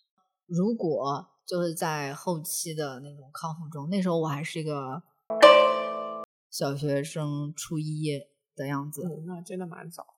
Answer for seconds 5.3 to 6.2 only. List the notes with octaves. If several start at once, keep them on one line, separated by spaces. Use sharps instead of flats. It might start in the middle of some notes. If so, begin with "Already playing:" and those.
Already playing: E3 A3
C5 D5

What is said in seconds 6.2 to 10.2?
小学生初一的样子，那真的蛮早。